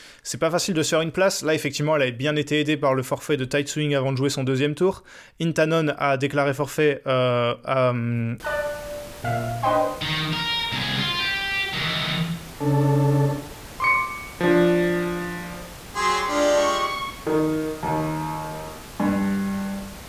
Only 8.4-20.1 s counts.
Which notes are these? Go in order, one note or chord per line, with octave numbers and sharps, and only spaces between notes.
D5 A5 F#6
A#2 E5 F5
D4 B4 C5 D#5 G5 C6
D#3
A#4
C2 G#4
F4
G4
D#3 E3
C#3 D4 A4
C6 D6 C#7
F3 D4
F#3 G4 G#4 C6
G#3 D4 F4 G4
C#6
D#3
D#2
G2